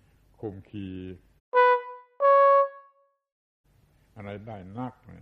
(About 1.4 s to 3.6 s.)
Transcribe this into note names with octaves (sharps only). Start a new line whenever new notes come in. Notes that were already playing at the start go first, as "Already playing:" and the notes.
B4
C#5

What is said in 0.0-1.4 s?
คุมขี